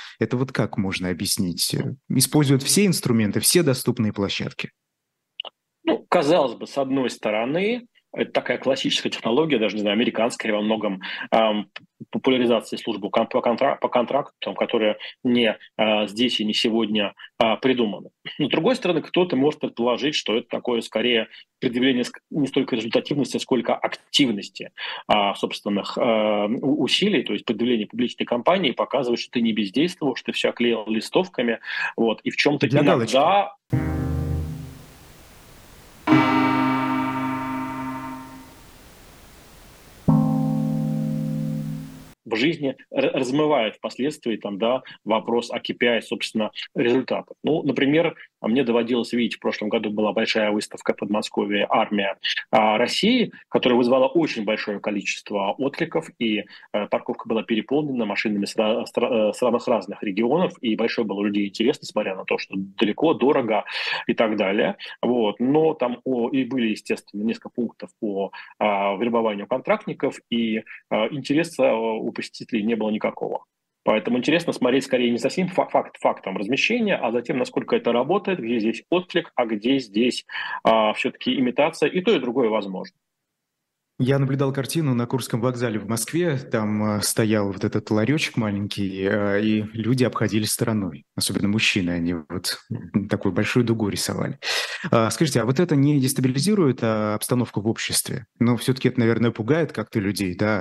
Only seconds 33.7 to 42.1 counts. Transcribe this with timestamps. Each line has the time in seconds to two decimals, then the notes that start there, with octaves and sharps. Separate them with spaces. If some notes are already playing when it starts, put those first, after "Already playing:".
33.73 E1 D#2 C3 D#3
36.07 G#2 C3
40.08 D#3 A3 C4